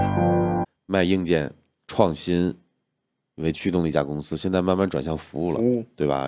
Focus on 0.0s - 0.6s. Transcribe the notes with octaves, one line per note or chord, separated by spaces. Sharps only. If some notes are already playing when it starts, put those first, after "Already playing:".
Already playing: G1 G5
F3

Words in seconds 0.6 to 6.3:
卖硬件创新为驱动的一家公司，现在慢慢转向服务了，对吧？